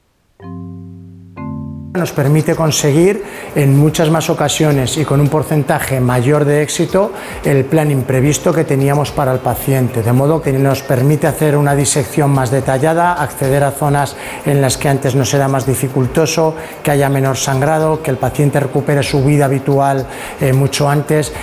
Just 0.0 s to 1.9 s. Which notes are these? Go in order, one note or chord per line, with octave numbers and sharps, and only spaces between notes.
G2 F3 C4
F2 D3 A3 C4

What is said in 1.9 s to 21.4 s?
nos permite conseguir en muchas más ocasiones y con un porcentaje mayor de éxito el plan imprevisto que teníamos para el paciente, de modo que nos permite hacer una disección más detallada, acceder a zonas en las que antes nos era más dificultoso, que haya menor sangrado, que el paciente recupere su vida habitual eh, mucho antes.